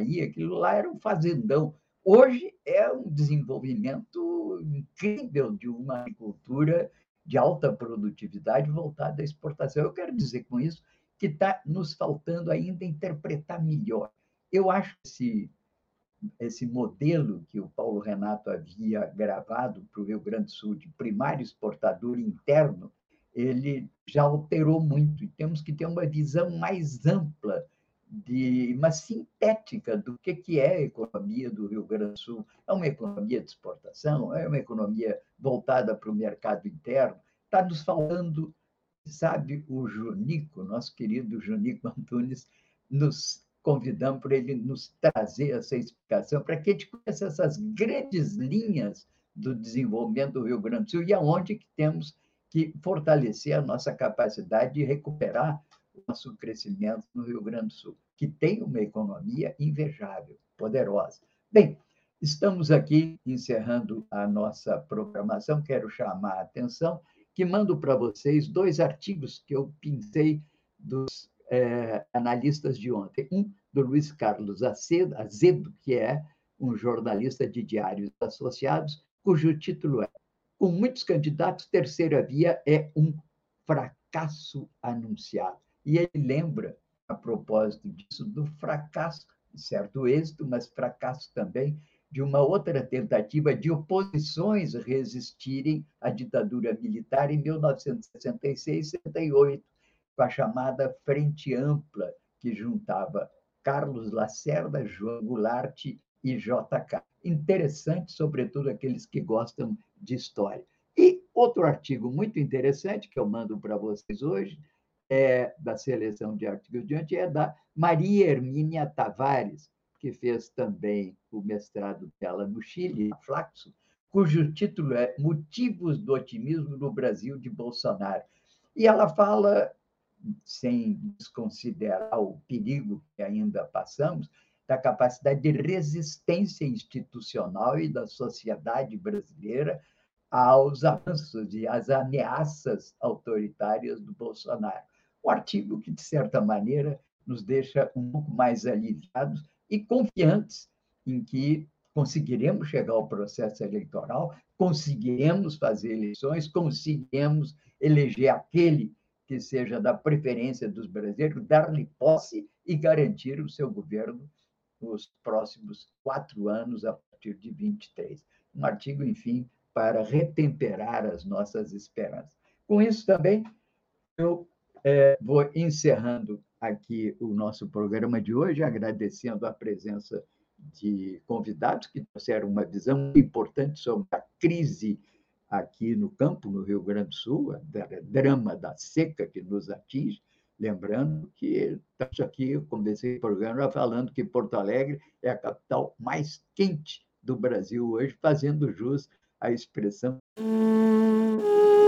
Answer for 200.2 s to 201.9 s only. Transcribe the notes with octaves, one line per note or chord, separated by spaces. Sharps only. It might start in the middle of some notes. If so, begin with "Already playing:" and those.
A3
G#4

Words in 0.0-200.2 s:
ia, aquilo lá era um fazendão. Hoje é um desenvolvimento incrível de uma agricultura de alta produtividade voltada à exportação. Eu quero dizer com isso que está nos faltando ainda interpretar melhor. Eu acho que esse, esse modelo que o Paulo Renato havia gravado para o Rio Grande do Sul de primário exportador interno, ele já alterou muito e temos que ter uma visão mais ampla de uma sintética do que, que é a economia do Rio Grande do Sul. É uma economia de exportação, é uma economia voltada para o mercado interno. Está nos falando, sabe, o Junico, nosso querido Junico Antunes, nos convidando para ele nos trazer essa explicação, para que a gente conheça essas grandes linhas do desenvolvimento do Rio Grande do Sul e aonde que temos que fortalecer a nossa capacidade de recuperar o nosso crescimento no Rio Grande do Sul, que tem uma economia invejável, poderosa. Bem, estamos aqui encerrando a nossa programação. Quero chamar a atenção que mando para vocês dois artigos que eu pensei dos é, analistas de ontem. Um do Luiz Carlos Azedo, que é um jornalista de diários associados, cujo título é Com muitos candidatos, terceira via é um fracasso anunciado. E ele lembra, a propósito disso, do fracasso, certo êxito, mas fracasso também, de uma outra tentativa de oposições resistirem à ditadura militar em 1966 68, com a chamada Frente Ampla, que juntava Carlos Lacerda, João Goulart e JK. Interessante, sobretudo aqueles que gostam de história. E outro artigo muito interessante que eu mando para vocês hoje, é, da seleção de artigos diante é da Maria Hermínia Tavares, que fez também o mestrado dela no Chile, Flaxo, cujo título é Motivos do Otimismo no Brasil de Bolsonaro. E ela fala, sem desconsiderar o perigo que ainda passamos, da capacidade de resistência institucional e da sociedade brasileira aos avanços e às ameaças autoritárias do Bolsonaro. Um artigo que, de certa maneira, nos deixa um pouco mais aliviados e confiantes em que conseguiremos chegar ao processo eleitoral, conseguiremos fazer eleições, conseguiremos eleger aquele que seja da preferência dos brasileiros, dar-lhe posse e garantir o seu governo nos próximos quatro anos, a partir de 23. Um artigo, enfim, para retemperar as nossas esperanças. Com isso também, eu é, vou encerrando aqui o nosso programa de hoje, agradecendo a presença de convidados que trouxeram uma visão importante sobre a crise aqui no campo, no Rio Grande do Sul, o drama da seca que nos atinge. Lembrando que estamos aqui, eu comecei o programa falando que Porto Alegre é a capital mais quente do Brasil hoje, fazendo jus à expressão